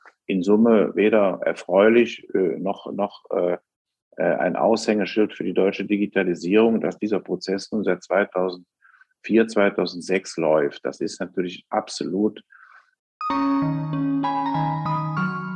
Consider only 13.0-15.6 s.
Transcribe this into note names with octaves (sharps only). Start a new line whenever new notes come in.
D#6
C#4 A#5 C#6
D#3
C#4
C#4 G#5 B5
A#5
D#3 G#5 B5
D#3 B5 D#6
F#3 C#6 F6